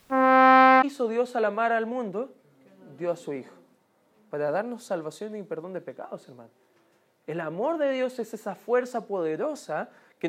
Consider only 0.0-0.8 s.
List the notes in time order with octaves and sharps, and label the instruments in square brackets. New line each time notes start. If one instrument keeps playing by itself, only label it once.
[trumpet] C4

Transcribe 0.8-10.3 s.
hizo Dios al amar al mundo? Dio a su Hijo. Para darnos salvación y perdón de pecados, hermano. El amor de Dios es esa fuerza poderosa que